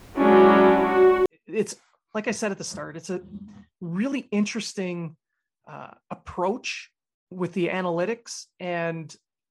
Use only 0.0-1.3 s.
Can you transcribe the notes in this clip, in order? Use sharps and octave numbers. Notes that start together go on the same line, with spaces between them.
F#3 G#3 C#4 D4 E4 F#4
F#4